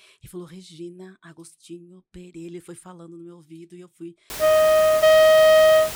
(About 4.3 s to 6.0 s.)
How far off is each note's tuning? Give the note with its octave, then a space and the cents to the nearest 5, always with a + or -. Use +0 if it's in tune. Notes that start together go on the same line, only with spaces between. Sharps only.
D#5 +5
D#5 +15